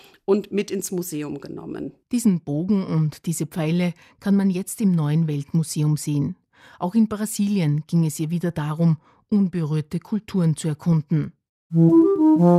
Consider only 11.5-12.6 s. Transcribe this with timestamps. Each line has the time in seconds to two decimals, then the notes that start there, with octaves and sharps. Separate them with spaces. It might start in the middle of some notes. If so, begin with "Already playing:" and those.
11.72 E3
11.91 E4
12.03 G4
12.17 D#4
12.37 F3